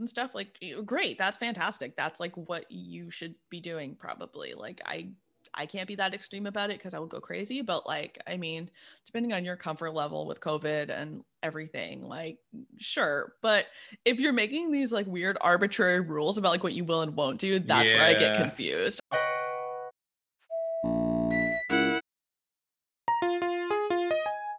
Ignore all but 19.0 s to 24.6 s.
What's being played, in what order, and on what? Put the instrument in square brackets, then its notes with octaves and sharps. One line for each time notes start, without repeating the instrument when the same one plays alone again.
[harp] B4 D#5 F#5 G5 C#6
[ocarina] E5
[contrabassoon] A#1
[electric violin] B6
[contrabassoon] C#2 [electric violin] E4 F#5 [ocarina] A#4
[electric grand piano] A#5
F4
F4
G#4
F4
D#5
G#5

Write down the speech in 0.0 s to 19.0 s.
and stuff like great that's fantastic that's like what you should be doing probably like i I can't be that extreme about it because I will go crazy. But like, I mean, depending on your comfort level with COVID and everything, like, sure. But if you're making these like weird arbitrary rules about like what you will and won't do, that's yeah. where I get confused.